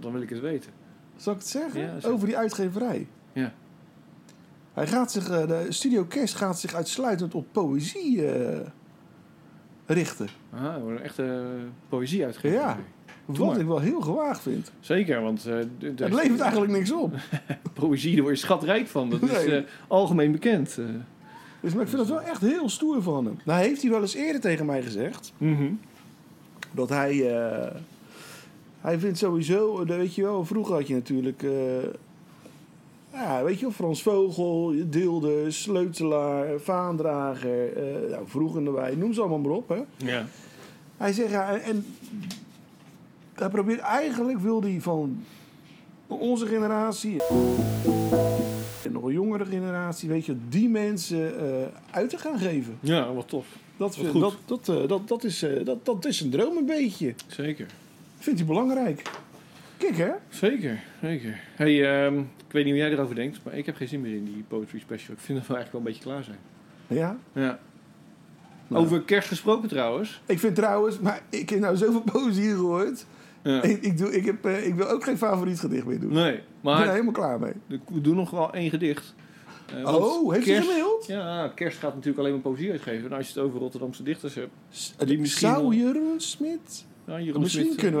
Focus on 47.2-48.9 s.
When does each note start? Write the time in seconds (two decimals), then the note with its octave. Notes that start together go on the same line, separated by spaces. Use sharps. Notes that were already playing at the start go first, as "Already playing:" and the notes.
Already playing: B4 E5
47.30 E2 B2 F#3
47.58 A1
47.85 A2 E3
48.12 A1 B4 E5
48.38 A2